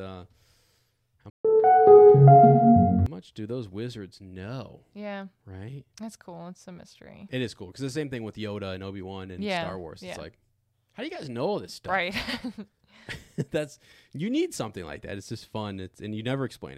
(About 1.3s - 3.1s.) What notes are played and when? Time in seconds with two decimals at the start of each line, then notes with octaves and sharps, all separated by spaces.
1.45 A4
1.64 F#5
1.87 G#4
2.14 C#3
2.28 F5
2.43 A#3
2.76 F#2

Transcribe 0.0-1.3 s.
uh, how